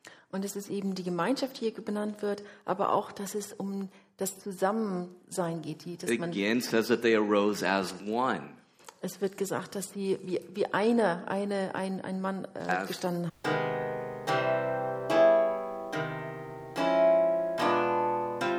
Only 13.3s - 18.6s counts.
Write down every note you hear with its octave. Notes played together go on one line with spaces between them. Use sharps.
C3 D#3 G#3 B3
C3 E3 G3 C4
G3 B3 E4 G#4 C#5
E2 C3 D#3
F3 G#3 C#4 E4
B2 G#3 B3 D4 F4
G3 C4 F4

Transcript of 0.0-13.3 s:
Und es ist eben die Gemeinschaft hier benannt wird, aber auch, dass es um das Zusammensein geht. Die, dass It man, again says that they arose as one. es wird gesagt, dass sie wie, wie eine, eine, ein, ein Mann äh, As, gestanden